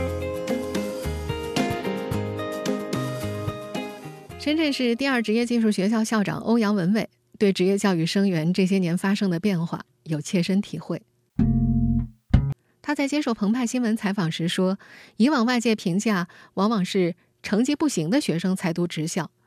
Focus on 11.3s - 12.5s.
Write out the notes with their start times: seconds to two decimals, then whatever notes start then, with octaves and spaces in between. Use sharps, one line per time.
11.39 F1 A#3
12.34 C#3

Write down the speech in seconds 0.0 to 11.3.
深圳市第二职业技术学校校长欧阳文伟对职业教育生源这些年发生的变化有切身体会。